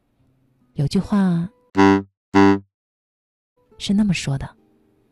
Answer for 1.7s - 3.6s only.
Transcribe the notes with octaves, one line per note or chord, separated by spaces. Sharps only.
G2
G2